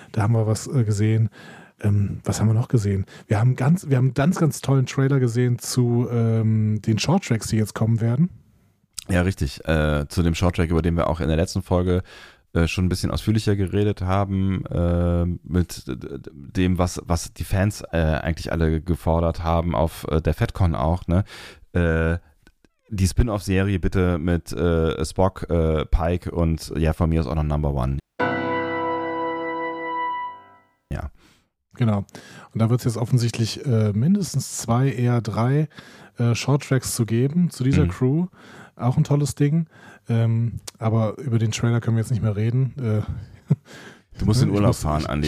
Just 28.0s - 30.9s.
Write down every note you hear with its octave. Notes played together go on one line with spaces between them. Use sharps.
G1 C3 E3 B5 F#6